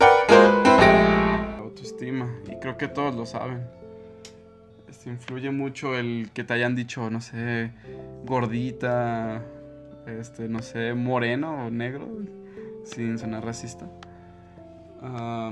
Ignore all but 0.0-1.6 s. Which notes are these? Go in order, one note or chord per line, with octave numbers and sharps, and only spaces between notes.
A#4 B4 D5 F#5 G5
G#3 A#3 F4 F#4 A#4 C5
B4
C4 E4 B4 C5
A#1 G#3 A3 G4 A#6 D7